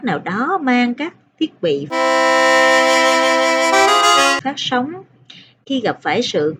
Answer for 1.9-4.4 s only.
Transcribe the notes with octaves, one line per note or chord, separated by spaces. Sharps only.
C4 E4
E4 G4
F4 G#4
F4 G#4
C#4 F4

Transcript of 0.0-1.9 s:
nào đó mang các thiết bị